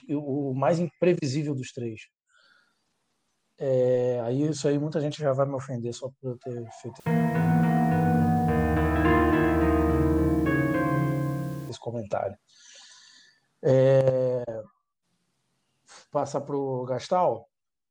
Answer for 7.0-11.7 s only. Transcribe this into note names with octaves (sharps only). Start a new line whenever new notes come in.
E3 A#3
G#1 B3
E3 A#3
G2 B3
D#3
D#2
D#2 E4
E4
D#2 F4
D#2 E4
F3 D#4
C#3 E4
F3
C#3 C#5
F3 C5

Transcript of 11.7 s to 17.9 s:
esse comentário. É, passar para o Gastal,